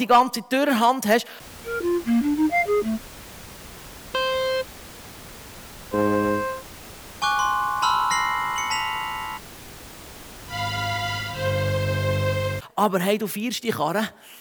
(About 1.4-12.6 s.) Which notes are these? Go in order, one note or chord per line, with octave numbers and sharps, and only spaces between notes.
A#4
F4
A#3
D4
D#4
F5
G#4
A3
C5
G#2 C5
G#5 C#6 D6 F#6
C6
A5 B5 C6 E6 F6
F6 A#6 C7 F#7
C#7 F#7
A5 B6 F7
G#1 F5 B5
G1 C5